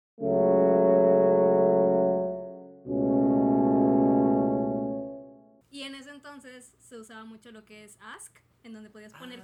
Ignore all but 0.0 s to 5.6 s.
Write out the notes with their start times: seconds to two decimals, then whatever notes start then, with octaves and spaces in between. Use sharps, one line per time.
0.20 C#2 C#3 F#3 A3
2.86 C#2 B2 A3 C#4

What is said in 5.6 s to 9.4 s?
Y en ese entonces se usaba mucho lo que es Ask, en donde podías poner